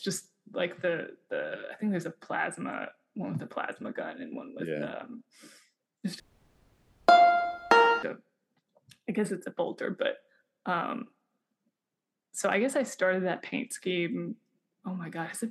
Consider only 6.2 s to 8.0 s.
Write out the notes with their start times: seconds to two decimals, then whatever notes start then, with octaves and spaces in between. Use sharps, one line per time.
7.08 F5
7.71 A#4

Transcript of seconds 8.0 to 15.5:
a. I guess it's a bolter, but um. So I guess I started that paint scheme oh my god, has it